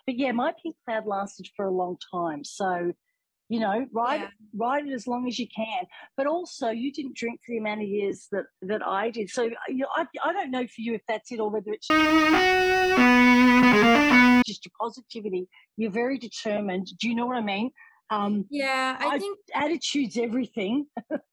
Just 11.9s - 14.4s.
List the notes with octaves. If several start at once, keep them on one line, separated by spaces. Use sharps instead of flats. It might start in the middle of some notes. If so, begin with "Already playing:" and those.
Already playing: D#4
F#4
B3
B3
G#3
A#3
D4
B3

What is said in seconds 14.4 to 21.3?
just your positivity. You're very determined. Do you know what I mean? Um, yeah, I, I think attitude's everything.